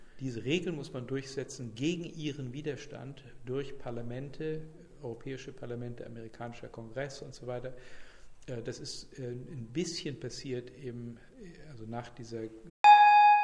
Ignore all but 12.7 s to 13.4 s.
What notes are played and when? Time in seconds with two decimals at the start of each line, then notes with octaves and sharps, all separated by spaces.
12.84 G#5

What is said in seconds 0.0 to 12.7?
Diese Regeln muss man durchsetzen gegen ihren Widerstand durch Parlamente, europäische Parlamente, amerikanischer Kongress und so weiter. Äh, das ist äh, ein bisschen passiert eben, also nach dieser